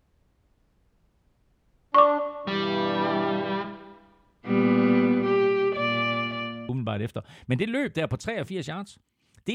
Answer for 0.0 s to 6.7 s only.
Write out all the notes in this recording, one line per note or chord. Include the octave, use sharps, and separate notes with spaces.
D4 C#6 D6
G2 B2 E3 G3
A#2 G3 B3
G4
A#2 D5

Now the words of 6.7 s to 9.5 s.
umiddelbart efter. Men det løb der på 83 yards, det